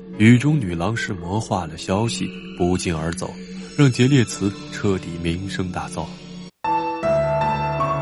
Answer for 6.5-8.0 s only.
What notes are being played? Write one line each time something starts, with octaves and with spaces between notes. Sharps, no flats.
E3 A5
D2 E5
D2 A5
C#3 C#6